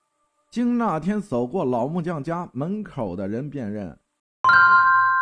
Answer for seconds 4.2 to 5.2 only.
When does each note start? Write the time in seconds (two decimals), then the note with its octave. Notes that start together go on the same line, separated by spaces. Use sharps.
4.44 C6
4.49 F6
4.53 G6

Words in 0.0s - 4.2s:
经那天走过老木匠家门口的人辨认，